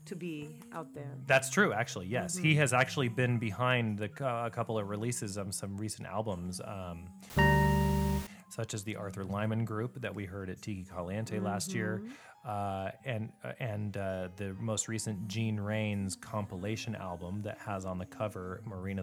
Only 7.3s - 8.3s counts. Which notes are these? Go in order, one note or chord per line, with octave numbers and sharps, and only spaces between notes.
D2 G3 A#5